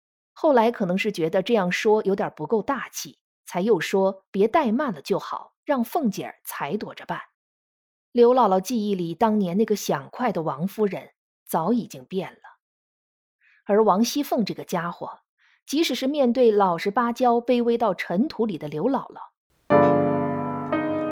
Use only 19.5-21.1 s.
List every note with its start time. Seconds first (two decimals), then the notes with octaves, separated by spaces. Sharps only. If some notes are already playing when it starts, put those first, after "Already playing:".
19.70 G2 D3 F3 G#3 B3 D4 D5
20.72 D#4 D#5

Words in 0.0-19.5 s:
后来可能是觉得这样说有点不够大气，才又说别怠慢了就好，让凤姐儿才躲着办。”刘姥姥记忆里，当年那个想快的王夫人早已经变了，而王熙凤这个家伙，即使是面对老实巴交、卑微到尘土里的刘姥姥，